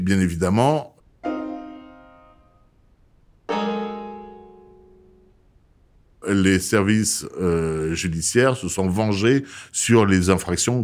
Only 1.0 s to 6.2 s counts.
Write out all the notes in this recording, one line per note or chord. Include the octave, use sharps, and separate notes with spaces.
C4 D#4 F5
F#3 G#3 C#4 A4 A#4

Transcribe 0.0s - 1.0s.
bien évidemment,